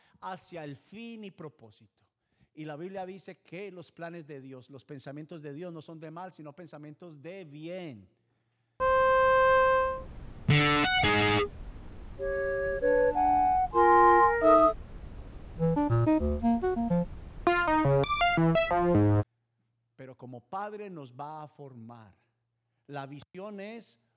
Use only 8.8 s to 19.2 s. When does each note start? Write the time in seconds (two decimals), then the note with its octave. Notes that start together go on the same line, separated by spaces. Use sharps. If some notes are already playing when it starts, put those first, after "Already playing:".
8.81 C5
10.50 D3
10.84 F#5
11.04 D#4 G#4
12.19 G4 C#5
12.81 D4 B4 C#5
13.15 F#5 G#5
13.74 F4 A#4 G#5 C6
14.42 D#4 A4 E5 D#6
15.59 E3
15.76 D4
15.89 A#2
16.06 D#4
16.20 D2
16.43 A#3
16.63 F#4
16.76 A#3
16.90 F3
17.47 F4
17.67 D#4
17.85 C#3
18.04 D6
18.21 F5
18.37 E3
18.55 E5
18.71 F3
18.95 G#2